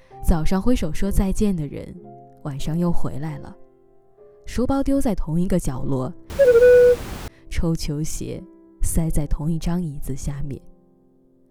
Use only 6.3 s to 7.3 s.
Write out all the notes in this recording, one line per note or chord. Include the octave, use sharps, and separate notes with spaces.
C#5
B4
A#4
B4